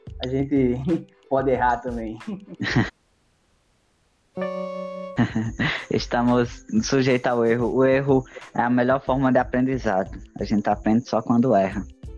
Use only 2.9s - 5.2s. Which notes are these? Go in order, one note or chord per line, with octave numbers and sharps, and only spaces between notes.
F#3 C#5 D5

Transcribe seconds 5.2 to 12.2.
Estamos sujeitos ao erro. O erro é a melhor forma de aprendizado. A gente aprende só quando erra.